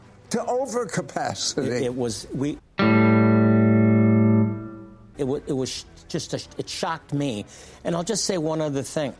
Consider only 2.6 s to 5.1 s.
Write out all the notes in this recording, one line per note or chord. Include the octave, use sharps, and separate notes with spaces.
A2 G3